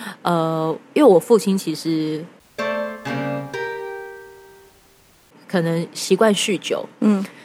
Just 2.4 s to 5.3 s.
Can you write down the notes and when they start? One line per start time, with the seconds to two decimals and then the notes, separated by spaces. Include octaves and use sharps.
2.58 A3 A4 C5 D5
3.05 C#3 G3 A#3 C4
3.53 G4 A#4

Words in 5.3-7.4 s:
可能习惯酗酒，嗯